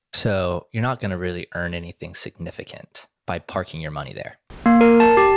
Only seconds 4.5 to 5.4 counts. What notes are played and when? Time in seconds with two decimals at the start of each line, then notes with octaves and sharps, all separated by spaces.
4.66 A#3
4.81 A#4
5.00 A5
5.17 G4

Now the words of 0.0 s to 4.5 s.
So you're not going to really earn anything significant by parking your money there.